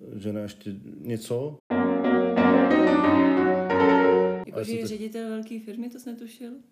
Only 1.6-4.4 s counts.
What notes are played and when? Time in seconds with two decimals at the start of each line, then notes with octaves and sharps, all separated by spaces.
1.70 F#2 A#3
2.03 F#3 A#3
2.36 F#2 A#3
2.54 C4
2.70 F#3 D#4
2.87 D4
3.03 F#2 D#4
3.37 F#3 F#4
3.70 F#2 A#4
3.80 A4
3.89 A#4
4.04 F#3